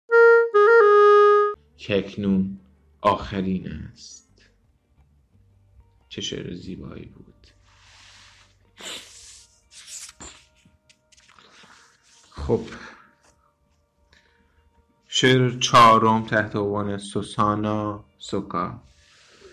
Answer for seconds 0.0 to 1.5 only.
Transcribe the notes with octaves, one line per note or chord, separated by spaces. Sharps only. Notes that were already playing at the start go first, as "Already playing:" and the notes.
A#4
G#4
A#4
G#4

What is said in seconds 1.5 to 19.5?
که اکنون آخرین است. چه شعر زیبایی بود. خب. شعر چهارم تحت عنوان سوسانا سوکا.